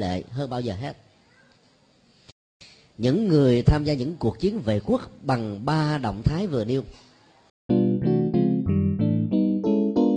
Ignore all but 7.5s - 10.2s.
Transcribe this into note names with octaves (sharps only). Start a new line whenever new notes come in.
B2 G3 B3 D4 F4
C3 E3 A3 D4 F#4
C#3 F3 G#3 C4 F4
F#2 D#3 G3
A2 E3 A3 D4
G3 B3 D#4
G#3 C#4 E4 A4
G#3 B3 D4 F4 A#4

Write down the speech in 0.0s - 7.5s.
lệ hơn bao giờ hết. Những người tham gia những cuộc chiến vệ quốc bằng ba động thái vừa nêu